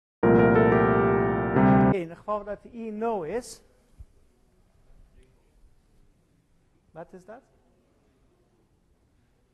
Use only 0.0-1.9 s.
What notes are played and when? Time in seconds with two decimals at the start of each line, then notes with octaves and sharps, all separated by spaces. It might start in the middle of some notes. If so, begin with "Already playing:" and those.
0.23 C2 A#2 F3 A3 A#4
0.39 A#4
0.55 A4
0.72 G4
1.55 D2 C3 G3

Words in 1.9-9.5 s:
In het geval dat I no is. Wat is dat?